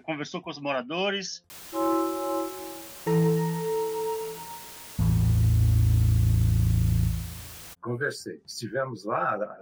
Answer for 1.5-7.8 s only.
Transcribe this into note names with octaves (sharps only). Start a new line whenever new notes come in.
E4 F#4 C#5 G#5 C6 E6
E3 A4 A#5
A1 E2 G2 A#2